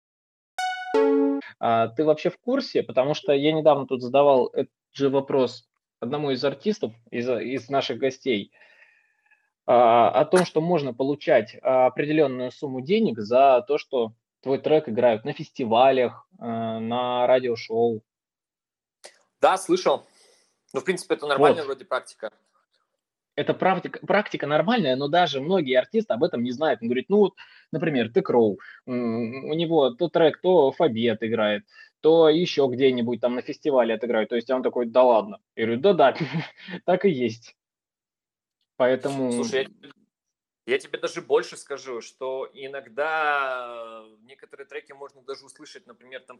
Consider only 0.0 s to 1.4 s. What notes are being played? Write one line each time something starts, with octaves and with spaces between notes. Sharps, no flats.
F#5
C#4 A4